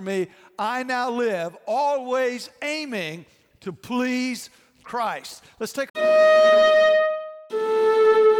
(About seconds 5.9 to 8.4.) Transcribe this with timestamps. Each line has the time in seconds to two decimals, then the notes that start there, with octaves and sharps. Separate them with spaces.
6.01 D#5
7.56 A4